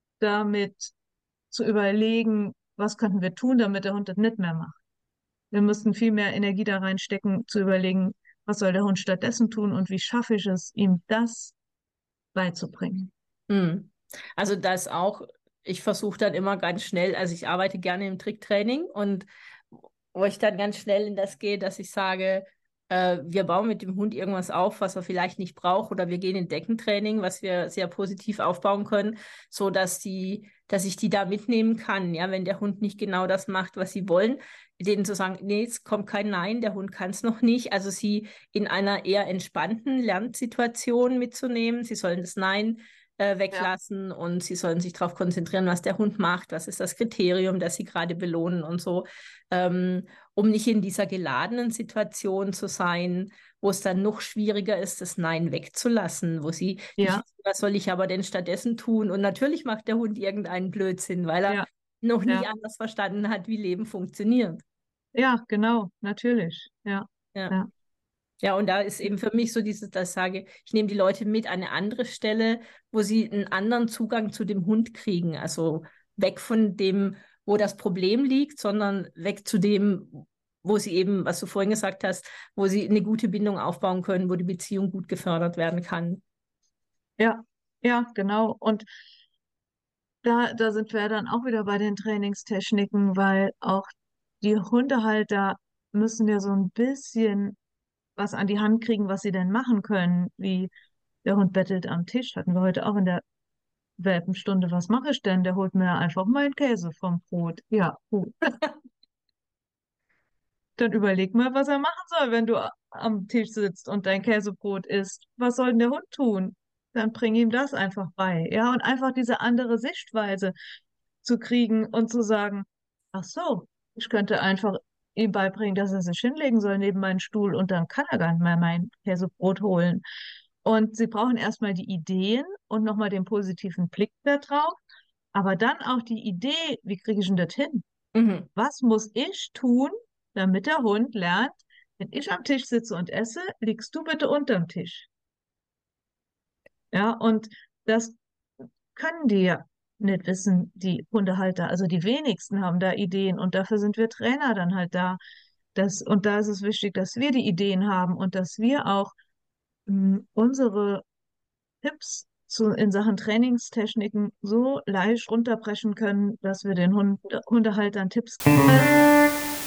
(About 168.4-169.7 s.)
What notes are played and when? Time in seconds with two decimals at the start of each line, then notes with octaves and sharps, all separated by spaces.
168.46 D3
168.57 C#3
168.68 C4
168.79 D4